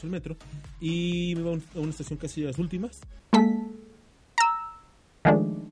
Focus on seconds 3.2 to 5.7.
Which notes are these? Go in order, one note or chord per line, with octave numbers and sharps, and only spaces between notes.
G#3 A#3 A4 B6
A#5 E6
D#3 F3 G#3 A3 D4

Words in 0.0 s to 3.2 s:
el metro. Y me iba a una estación casi de las últimas.